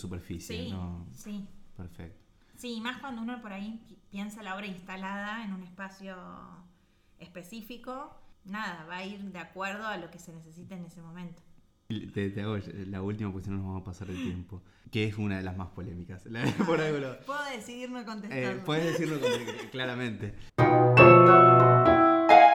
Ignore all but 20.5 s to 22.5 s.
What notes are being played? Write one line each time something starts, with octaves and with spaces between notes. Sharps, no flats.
B2 D#4 F4 G5
F3 C#5 E5 C#6 E7
C#5 E5 F#5 C#6
F#4 C6
E4 G5
D#5 F5 F#5 G#5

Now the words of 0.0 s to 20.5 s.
superficie. Sí, sí. Perfecto. Sí, más cuando uno por ahí piensa la obra instalada en un espacio específico, nada, va a ir de acuerdo a lo que se necesita en ese momento. Te, hago la última porque si no nos vamos a pasar el tiempo. Que es una de las más polémicas. Puedo decidir no contestar. Eh, puedes decirlo claramente.